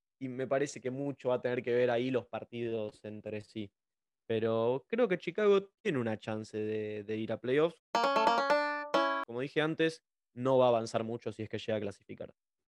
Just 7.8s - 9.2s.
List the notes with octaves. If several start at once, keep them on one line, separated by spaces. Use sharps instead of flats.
A#3
C#4
A3
A#3
C#4
D4
C#4 E4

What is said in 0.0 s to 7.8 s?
y me parece que mucho va a tener que ver ahí los partidos entre sí. Pero creo que Chicago tiene una chance de ir a playoffs.